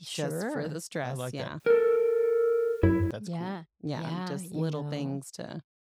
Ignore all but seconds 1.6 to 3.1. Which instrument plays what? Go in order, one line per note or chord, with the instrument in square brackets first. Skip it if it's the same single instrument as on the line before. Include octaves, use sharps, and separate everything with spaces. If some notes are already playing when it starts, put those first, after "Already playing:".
[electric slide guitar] A4 A#4
[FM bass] F#2 [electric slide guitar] E4